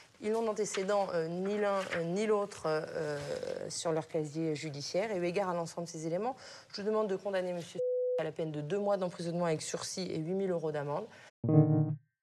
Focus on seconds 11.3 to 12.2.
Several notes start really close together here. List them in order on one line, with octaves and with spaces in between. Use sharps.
A#2 D#3 D3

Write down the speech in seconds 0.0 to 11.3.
Ils n'ont d'antécédent ni l'un ni l'autre sur leur casier judiciaire. Et eu égard à l'ensemble de ces éléments, je demande de condamner M. à la peine de deux mois d'emprisonnement avec sursis et 8 000 euros d'amende.